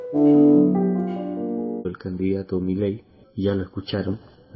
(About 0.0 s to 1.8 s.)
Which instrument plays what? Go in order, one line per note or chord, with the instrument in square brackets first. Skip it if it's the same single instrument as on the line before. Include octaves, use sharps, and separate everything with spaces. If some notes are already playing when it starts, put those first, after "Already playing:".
Already playing: [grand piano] B4
[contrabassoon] D3 [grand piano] E4
[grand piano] B3
F#3
G4
F4
D4
A#3
G#4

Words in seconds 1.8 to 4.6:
el candidato Milei, ya lo escucharon,